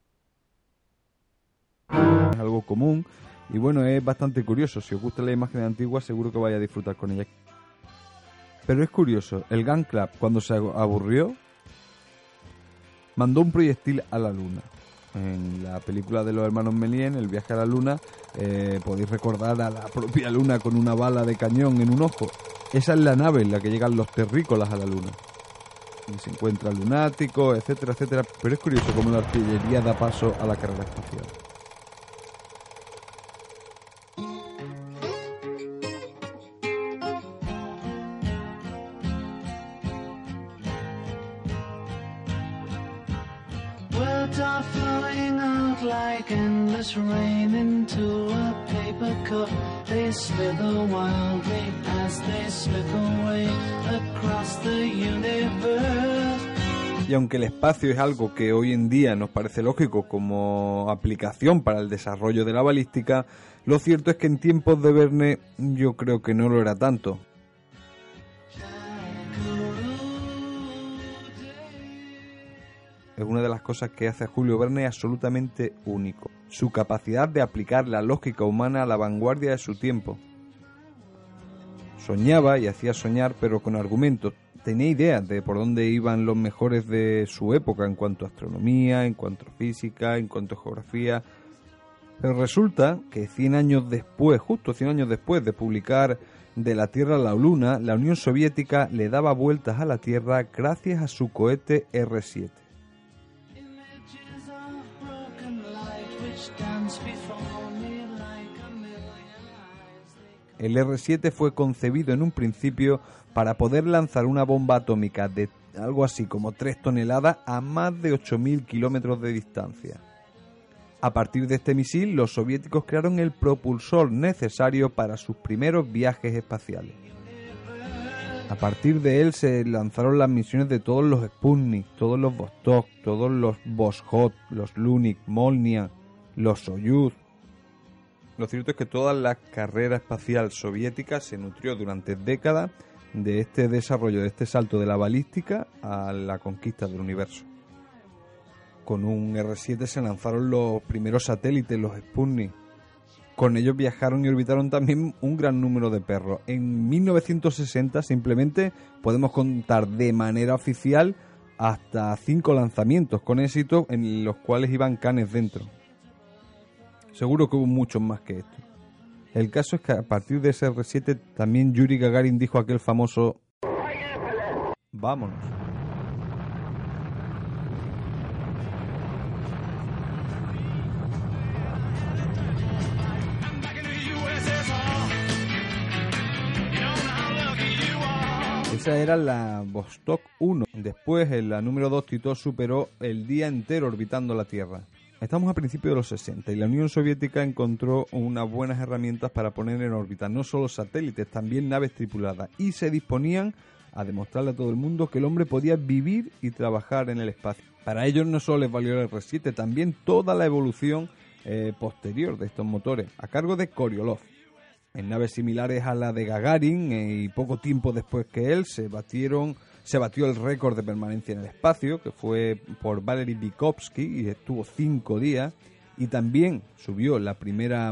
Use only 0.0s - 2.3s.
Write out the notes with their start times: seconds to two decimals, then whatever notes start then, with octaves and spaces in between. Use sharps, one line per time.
1.94 G2 D#3 E3 E4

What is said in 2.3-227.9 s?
es algo común y bueno, es bastante curioso, si os gusta la imagen antigua seguro que vaya a disfrutar con ella. Pero es curioso, el Gun Club cuando se aburrió mandó un proyectil a la luna en la película de los hermanos Melien, El viaje a la luna, eh, podéis recordar a la propia luna con una bala de cañón en un ojo. Esa es la nave en la que llegan los terrícolas a la luna. Y se encuentra lunático, etcétera, etcétera. Pero es curioso cómo la artillería da paso a la carrera espacial. Y aunque el espacio es algo que hoy en día nos parece lógico como aplicación para el desarrollo de la balística, lo cierto es que en tiempos de Verne yo creo que no lo era tanto. es una de las cosas que hace a Julio Verne absolutamente único. Su capacidad de aplicar la lógica humana a la vanguardia de su tiempo. Soñaba y hacía soñar, pero con argumentos. Tenía ideas de por dónde iban los mejores de su época en cuanto a astronomía, en cuanto a física, en cuanto a geografía. Pero resulta que 100 años después, justo 100 años después de publicar De la Tierra a la Luna, la Unión Soviética le daba vueltas a la Tierra gracias a su cohete R-7. El R-7 fue concebido en un principio para poder lanzar una bomba atómica de algo así como 3 toneladas a más de 8.000 kilómetros de distancia. A partir de este misil, los soviéticos crearon el propulsor necesario para sus primeros viajes espaciales. A partir de él se lanzaron las misiones de todos los Sputnik, todos los Vostok, todos los Voskhod, los Lunik, Molnia, los Soyuz, lo cierto es que toda la carrera espacial soviética se nutrió durante décadas de este desarrollo, de este salto de la balística a la conquista del universo. Con un R-7 se lanzaron los primeros satélites, los Sputnik. Con ellos viajaron y orbitaron también un gran número de perros. En 1960 simplemente podemos contar de manera oficial hasta cinco lanzamientos con éxito en los cuales iban canes dentro. Seguro que hubo muchos más que esto. El caso es que a partir de ese R7 también Yuri Gagarin dijo aquel famoso Vámonos. Esa era la Vostok 1. Después, en la número 2, Tito superó el día entero orbitando la Tierra. Estamos a principios de los 60 y la Unión Soviética encontró unas buenas herramientas para poner en órbita no solo satélites, también naves tripuladas y se disponían a demostrarle a todo el mundo que el hombre podía vivir y trabajar en el espacio. Para ellos no solo les valió el R7, también toda la evolución eh, posterior de estos motores, a cargo de Koryolov. En naves similares a la de Gagarin eh, y poco tiempo después que él se batieron Se batió el récord de permanencia en el espacio, que fue por Valery Vygotsky y estuvo cinco días. Y también subió la primera